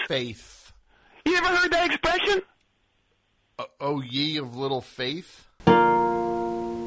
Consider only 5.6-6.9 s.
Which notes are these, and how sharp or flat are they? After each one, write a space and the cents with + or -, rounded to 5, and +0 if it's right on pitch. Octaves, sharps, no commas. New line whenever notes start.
A#3 +0 F4 +0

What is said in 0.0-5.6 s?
Faith. You ever heard that expression? Oh, ye of little faith.